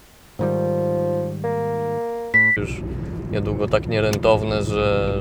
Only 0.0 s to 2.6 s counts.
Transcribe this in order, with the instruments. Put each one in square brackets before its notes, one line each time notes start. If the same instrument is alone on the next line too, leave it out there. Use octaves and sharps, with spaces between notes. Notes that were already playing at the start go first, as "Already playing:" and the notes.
[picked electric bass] G#2 D#3 G3 [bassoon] F3
[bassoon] A#3
[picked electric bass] A2 [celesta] B6